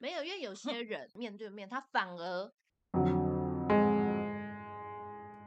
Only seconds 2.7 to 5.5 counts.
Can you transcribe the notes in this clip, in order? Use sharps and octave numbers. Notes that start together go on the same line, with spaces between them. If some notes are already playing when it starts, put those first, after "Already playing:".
F2 D3 F#3
G#3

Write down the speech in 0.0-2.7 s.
没有，因为有 些人面对面，他反而